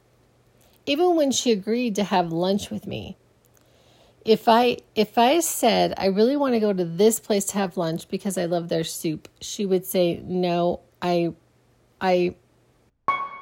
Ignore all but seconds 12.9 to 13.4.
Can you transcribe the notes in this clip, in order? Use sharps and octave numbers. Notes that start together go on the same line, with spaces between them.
C#6